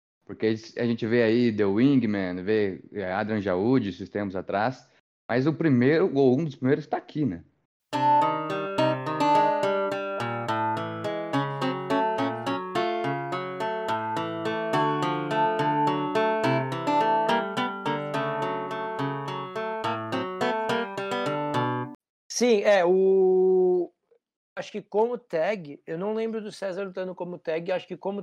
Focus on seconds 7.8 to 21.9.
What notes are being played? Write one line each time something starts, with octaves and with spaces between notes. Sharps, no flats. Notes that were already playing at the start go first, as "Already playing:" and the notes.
C3 D4
D#3
G3
C3 D#4
D#3
D4
G#3
G3
G3
A#2
A2
E3
G#3
C#3 C#4
F#3 C4
A3 C#4
A#2 C#4
F#3 C#4
A3 F4
C#3
F#3
A3
A2
E3
A3
D3 F#4
F3
A3
D3
F#3
A3
C3 E4
E3
D4
A3
G3 A#3
G3 B3
D3 A#3
C#3 A3
F#3
A3
C#3
F#3
A3
A2 A#3
F#3 C4
A3 B3
G3 A#3
G3
B3
D3
B2